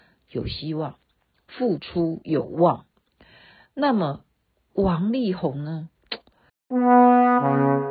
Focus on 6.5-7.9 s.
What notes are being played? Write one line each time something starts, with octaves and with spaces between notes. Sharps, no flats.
B3
C#3